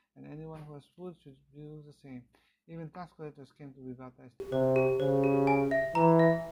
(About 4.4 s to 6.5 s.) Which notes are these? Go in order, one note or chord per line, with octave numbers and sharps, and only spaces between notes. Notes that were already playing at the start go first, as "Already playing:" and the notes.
Already playing: G4
C3 C5
G4
C#3 C5
G4
G#5
E5
E3 A#5
E5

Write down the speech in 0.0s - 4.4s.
and anyone who has food should do the same. Even tax collectors came to be baptized.